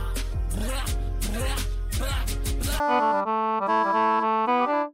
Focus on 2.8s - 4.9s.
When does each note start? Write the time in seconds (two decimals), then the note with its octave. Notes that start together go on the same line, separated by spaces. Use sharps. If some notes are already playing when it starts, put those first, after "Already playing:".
Already playing: D4
2.89 B3
3.00 A3
3.12 G3
3.26 A3
3.60 G3
3.67 A3 E4
3.85 G3
3.93 A3
4.21 A3
4.47 B3 E4
4.59 G4
4.67 D4
4.72 E4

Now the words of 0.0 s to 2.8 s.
Bra, bra